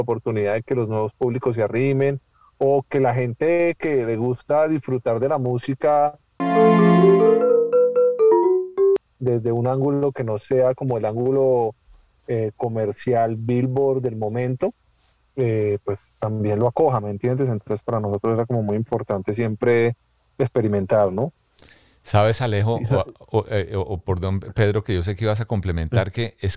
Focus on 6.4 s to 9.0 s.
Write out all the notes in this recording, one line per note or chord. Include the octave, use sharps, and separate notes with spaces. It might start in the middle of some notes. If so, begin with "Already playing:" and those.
Already playing: F3 A3 C#4 F4
A4
G#4
F#4
G4
A4
A#4
B4
A#4
B4
B4
A4
F4
F#4
G4